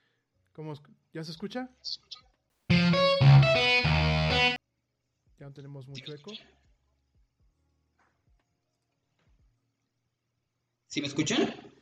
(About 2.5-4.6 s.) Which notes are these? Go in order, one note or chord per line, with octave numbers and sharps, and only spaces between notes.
F3
C#5
C#2
E5
B3
D#2
B3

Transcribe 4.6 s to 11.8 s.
Ya no tenemos mucho eco. ¿Sí me escuchan?